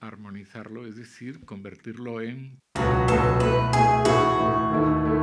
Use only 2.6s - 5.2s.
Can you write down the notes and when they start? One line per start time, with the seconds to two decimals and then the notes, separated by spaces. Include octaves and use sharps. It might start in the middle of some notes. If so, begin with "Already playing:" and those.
2.75 C#2 B2 F#3 F#4
3.08 C#2 B2 F#3 A4
3.40 B2 A3 E4 B4
3.72 B2 A3 E4 G#4
4.05 A2 E3 A3 E4 F#4
4.38 A2 E3 A3 E4
4.70 D#2 D#3 A3 E4
5.04 D#3 A3 E4